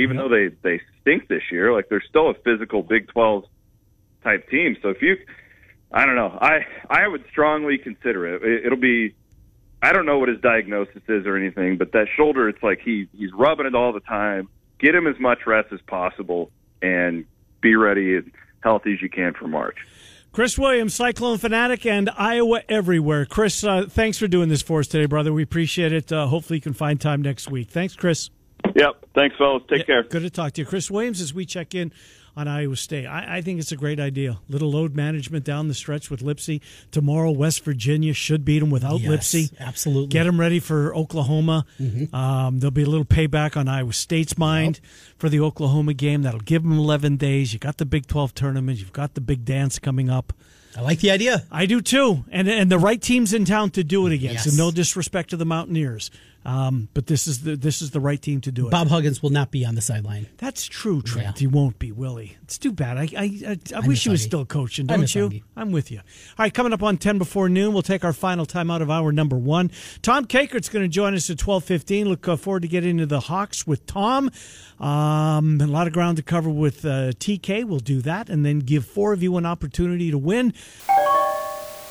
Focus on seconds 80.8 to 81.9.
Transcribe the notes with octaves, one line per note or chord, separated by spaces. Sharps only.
G5
D5
C#6
D#5